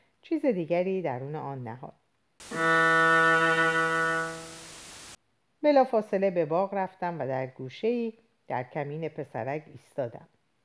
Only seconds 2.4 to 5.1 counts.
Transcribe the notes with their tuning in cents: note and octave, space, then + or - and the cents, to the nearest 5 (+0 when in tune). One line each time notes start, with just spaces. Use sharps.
E3 -15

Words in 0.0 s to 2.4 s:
چیز دیگری درون آن نهاد.